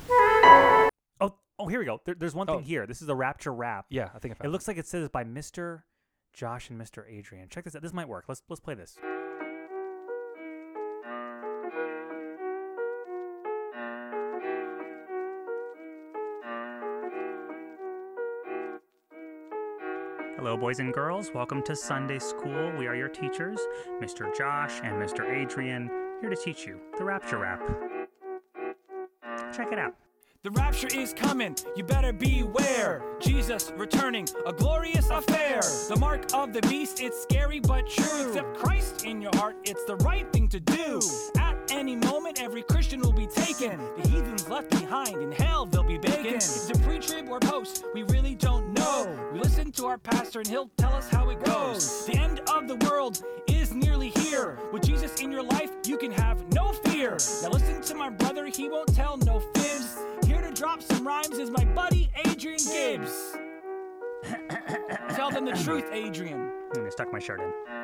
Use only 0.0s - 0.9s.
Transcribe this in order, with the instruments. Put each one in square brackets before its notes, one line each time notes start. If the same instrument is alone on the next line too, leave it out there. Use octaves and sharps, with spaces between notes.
[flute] B4
G#4
A4
[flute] C#5 [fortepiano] B5
[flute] B4
A4